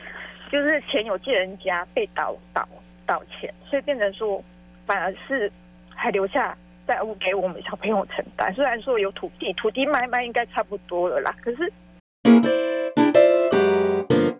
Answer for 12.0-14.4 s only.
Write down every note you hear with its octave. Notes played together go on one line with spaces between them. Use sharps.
A#3 C#4 E4 G#4 A#4 B4
E4 C5 D5
D4 E4 G#4 G5
F4 C5 D5 E5
F#2 G#3 G4 B4 F#5 A#5
G2 D3 F3 A#3 B3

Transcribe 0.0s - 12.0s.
就是钱有借人家被倒倒倒钱，所以变成说反而是还留下债务给我们小朋友承担。虽然说有土地，土地卖卖应该差不多了啦，可是